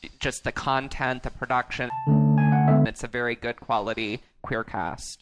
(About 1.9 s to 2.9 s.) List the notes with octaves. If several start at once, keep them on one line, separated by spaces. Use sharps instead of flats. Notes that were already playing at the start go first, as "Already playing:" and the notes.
Already playing: A5
D3 A3 C#4
G#5
F#5
D3 G#3 B3 D4 E5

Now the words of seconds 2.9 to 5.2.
It's a very good quality queer cast.